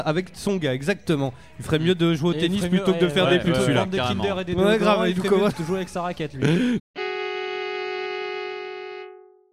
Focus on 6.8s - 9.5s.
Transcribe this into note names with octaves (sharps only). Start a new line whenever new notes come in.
F#4 G#4